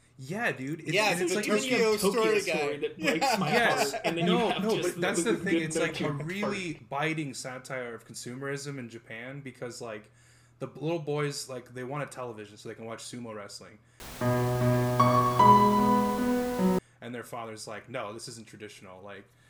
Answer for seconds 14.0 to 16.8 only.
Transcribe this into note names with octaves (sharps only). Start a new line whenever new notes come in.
B2
B2
B2 C#6
G#3 B5
B3
B3
F#3